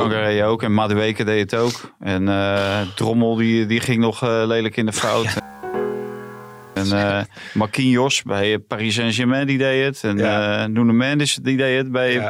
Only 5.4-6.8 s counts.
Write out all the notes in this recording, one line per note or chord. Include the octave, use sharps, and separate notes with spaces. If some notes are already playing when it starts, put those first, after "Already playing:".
Already playing: C#2
F#4
B2 G#3 B3 G#4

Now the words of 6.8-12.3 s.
en eh Marquinhos bij Paris Saint-Germain die deed het. En Ja. eh Nuno Mendes die deed het bij Ja.